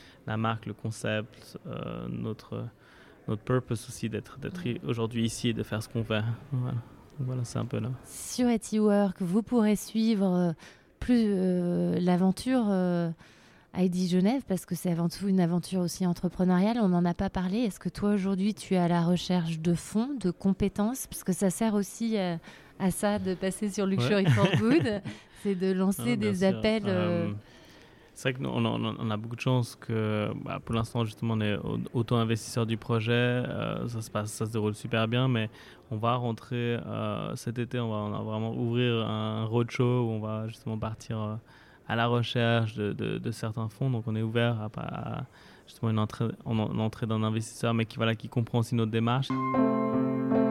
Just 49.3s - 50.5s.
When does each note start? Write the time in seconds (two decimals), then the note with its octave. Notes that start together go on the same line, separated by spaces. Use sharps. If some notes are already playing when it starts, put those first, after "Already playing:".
Already playing: C3 C6
49.54 A3 C4
49.93 C3
50.31 A3 C4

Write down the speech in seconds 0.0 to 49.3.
la marque, le concept, notre, notre purpose aussi d'être aujourd'hui ici et de faire ce qu'on fait. Voilà. Voilà, c'est un peu là. Sur Etiwork, vous pourrez suivre euh, plus euh, l'aventure euh, ID Genève parce que c'est avant tout une aventure aussi entrepreneuriale. On n'en a pas parlé. Est-ce que toi aujourd'hui tu es à la recherche de fonds, de compétences? Parce que ça sert aussi à ça de passer sur Luxury for Good, c'est de lancer ah, des appels. C'est vrai qu'on on a beaucoup de chance que bah, pour l'instant justement on est auto-investisseur du projet, euh, ça se passe, ça se déroule super bien, mais on va rentrer euh, cet été, on va, on vraiment ouvrir un roadshow où on va justement partir euh, à la recherche de, certains fonds, donc on est ouvert à, justement une entrée, en, entrée d'un investisseur, mais qui voilà qui comprend aussi notre démarche,